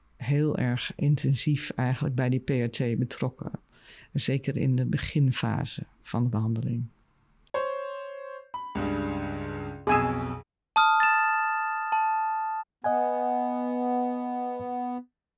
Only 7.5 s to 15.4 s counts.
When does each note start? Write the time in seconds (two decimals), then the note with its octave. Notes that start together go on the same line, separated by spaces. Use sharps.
7.54 C5 C#5
8.54 B5
8.75 C#2 G2 C#3
9.87 B1 F2 B2 G#4 G#5 E6
10.76 A5 D#6 F6
11.00 A6 E7
11.92 A5
12.84 B3 D#5 F#5 G#5